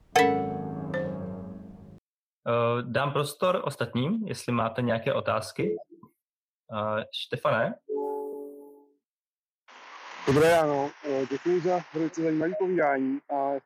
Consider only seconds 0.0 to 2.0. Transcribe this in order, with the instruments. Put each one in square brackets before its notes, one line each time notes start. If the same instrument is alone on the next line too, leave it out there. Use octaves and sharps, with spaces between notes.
[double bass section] G#1 F#2 [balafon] C#4 A#4 [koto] A4 E5 [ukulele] F#5
[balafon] C5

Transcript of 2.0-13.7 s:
Uh, dám prostor ostatním, jestli máte nějaké otázky. Uh, Štefane? Dobré ráno, eh, děkuji za velice zajímavé povídání a